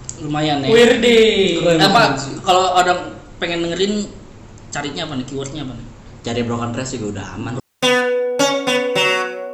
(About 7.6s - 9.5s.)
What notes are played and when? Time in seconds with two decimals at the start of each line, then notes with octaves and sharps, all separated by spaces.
7.82 B3
8.39 C#4
8.67 B3
8.95 F#3